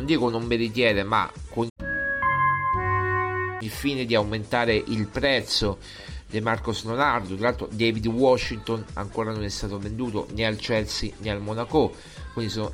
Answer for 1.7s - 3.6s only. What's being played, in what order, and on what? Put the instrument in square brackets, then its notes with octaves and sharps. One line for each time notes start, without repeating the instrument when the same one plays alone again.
[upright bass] C4 D#4 [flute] C#5
[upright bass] F#1 [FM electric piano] C6
[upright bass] G2 [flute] F#4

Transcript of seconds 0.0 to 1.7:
dico non veritiere, ma con